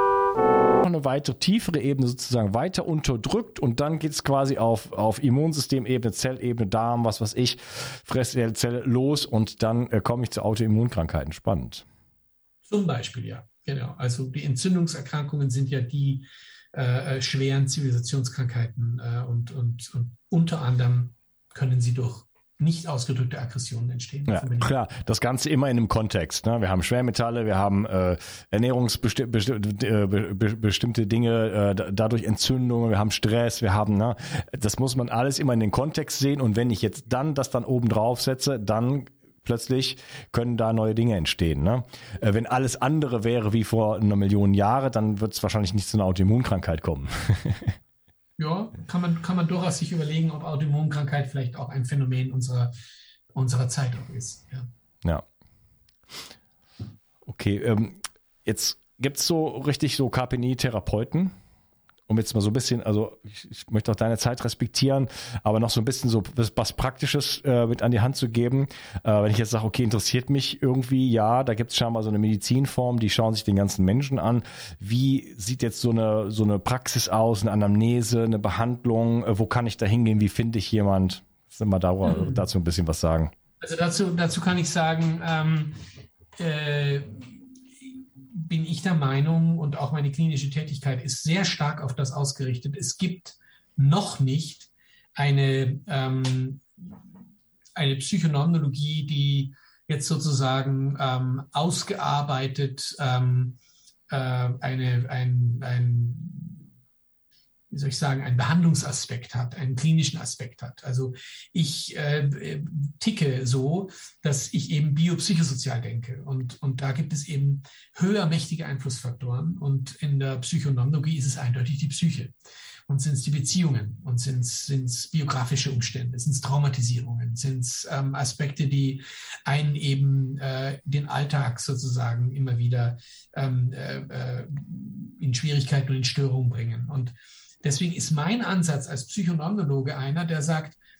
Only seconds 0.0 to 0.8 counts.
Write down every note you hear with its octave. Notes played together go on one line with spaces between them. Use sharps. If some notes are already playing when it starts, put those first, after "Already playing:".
Already playing: G4 B4
C2 B2 G3 C4 F#4 A4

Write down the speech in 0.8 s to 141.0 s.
eine weitere tiefere Ebene sozusagen weiter unterdrückt und dann geht's quasi auf auf Immunsystemebene, Zellebene, Darm, was weiß ich, Fresszelle los und dann äh, komme ich zu Autoimmunkrankheiten. Spannend. Zum Beispiel, ja. Genau. Also die Entzündungserkrankungen sind ja die äh, äh schweren Zivilisationskrankheiten äh, und, und, und unter anderem können sie durch nicht ausgedrückte Aggressionen entstehen. Ja, klar, das Ganze immer in einem Kontext. Ne? Wir haben Schwermetalle, wir haben äh, ernährungsbestimmte äh, Dinge, äh, dadurch Entzündungen, wir haben Stress, wir haben, ne? das muss man alles immer in den Kontext sehen und wenn ich jetzt dann das dann oben drauf setze, dann plötzlich können da neue Dinge entstehen. Ne? Äh, wenn alles andere wäre wie vor einer Million Jahre, dann wird es wahrscheinlich nicht zu einer Autoimmunkrankheit kommen. ja, kann man, kann man durchaus sich überlegen, ob Autoimmunkrankheit vielleicht auch ein Phänomen unserer, unserer Zeit auch ist. Ja. ja. Okay, ähm, jetzt gibt es so richtig so KPNI-Therapeuten, um jetzt mal so ein bisschen, also ich, ich, möchte auch deine Zeit respektieren, aber noch so ein bisschen so was, was Praktisches äh, mit an die Hand zu geben. Äh, wenn ich jetzt sage, okay, interessiert mich irgendwie, ja, da gibt es scheinbar so eine Medizinform, die schauen sich den ganzen Menschen an. Wie sieht jetzt so eine, so eine Praxis aus, eine Anamnese, eine Behandlung? Äh, wo kann ich da hingehen? Wie finde ich jemand? Sind wir da, mhm. dazu ein bisschen was sagen? Also dazu, dazu kann ich sagen, ähm, äh, bin ich der Meinung und auch meine klinische Tätigkeit ist sehr stark auf das ausgerichtet. Es gibt noch nicht eine, ähm, eine Psychoneurologie, die jetzt sozusagen ähm, ausgearbeitet ähm, äh, eine, ein, ein wie soll ich sagen, einen Behandlungsaspekt hat, einen klinischen Aspekt hat. Also ich äh, ticke so, dass ich eben biopsychosozial denke. Und, und da gibt es eben höher mächtige Einflussfaktoren. Und in der Psychonomologie ist es eindeutig die Psyche. Und sind es die Beziehungen und sind es biografische Umstände, sind es Traumatisierungen, sind es ähm, Aspekte, die einen eben äh, den Alltag sozusagen immer wieder ähm, äh, äh in Schwierigkeiten und in Störungen bringen. Und Deswegen ist mein Ansatz als Psychoneurologe einer, der sagt,